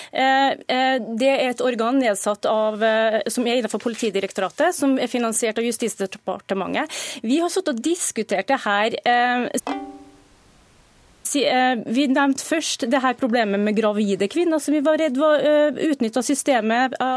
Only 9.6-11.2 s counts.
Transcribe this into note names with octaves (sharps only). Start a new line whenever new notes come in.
C#4 D4 G4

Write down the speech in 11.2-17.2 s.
Vi nevnte først det her problemet med gravide kvinner som vi var redd var utnytta systemet